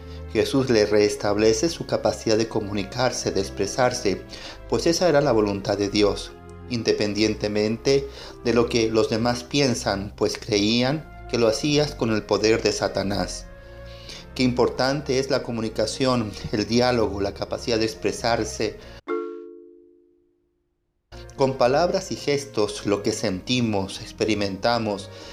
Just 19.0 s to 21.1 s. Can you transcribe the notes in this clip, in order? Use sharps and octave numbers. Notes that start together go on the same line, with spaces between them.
D4 F4 A4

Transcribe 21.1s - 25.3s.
con palabras y gestos lo que sentimos, experimentamos,